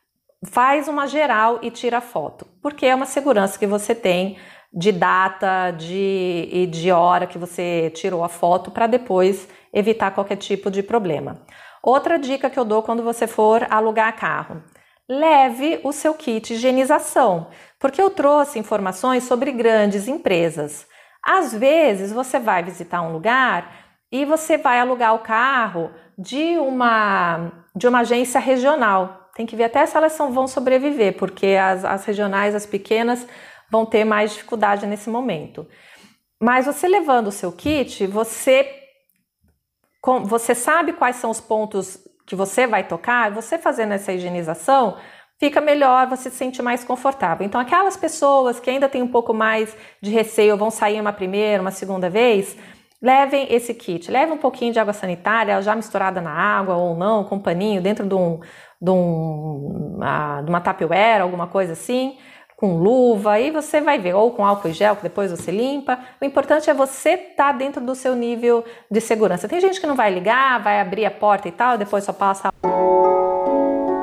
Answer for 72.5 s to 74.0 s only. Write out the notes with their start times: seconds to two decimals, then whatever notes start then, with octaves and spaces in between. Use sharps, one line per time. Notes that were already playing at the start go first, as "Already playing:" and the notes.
72.63 F#3 A3 E4 A4
73.04 G#4
73.46 A3 C#4 E4
73.88 F#4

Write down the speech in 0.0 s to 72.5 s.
faz uma geral e tira foto, porque é uma segurança que você tem de data de, e de hora que você tirou a foto para depois evitar qualquer tipo de problema. Outra dica que eu dou quando você for alugar carro: leve o seu kit higienização, porque eu trouxe informações sobre grandes empresas. Às vezes você vai visitar um lugar e você vai alugar o carro de uma, de uma agência regional. Tem que ver até se elas vão sobreviver, porque as, as regionais, as pequenas, vão ter mais dificuldade nesse momento. Mas você levando o seu kit, você, você sabe quais são os pontos que você vai tocar, você fazendo essa higienização, fica melhor, você se sente mais confortável. Então, aquelas pessoas que ainda têm um pouco mais de receio, vão sair uma primeira, uma segunda vez, Levem esse kit, leve um pouquinho de água sanitária já misturada na água ou não, com um paninho dentro de, um, de, um, uma, de uma alguma coisa assim, com luva, aí você vai ver, ou com álcool e gel, que depois você limpa. O importante é você estar tá dentro do seu nível de segurança. Tem gente que não vai ligar, vai abrir a porta e tal, depois só passa